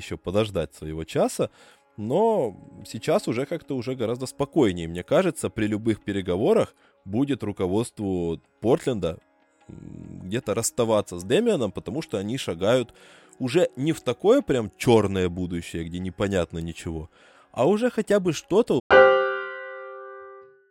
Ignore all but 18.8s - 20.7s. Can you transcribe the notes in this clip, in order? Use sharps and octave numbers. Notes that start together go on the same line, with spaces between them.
G4 C5 G5 F6 F#6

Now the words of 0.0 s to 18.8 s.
еще подождать своего часа. Но сейчас уже как-то уже гораздо спокойнее, мне кажется, при любых переговорах будет руководству Портленда где-то расставаться с Демианом, потому что они шагают уже не в такое прям черное будущее, где непонятно ничего, а уже хотя бы что-то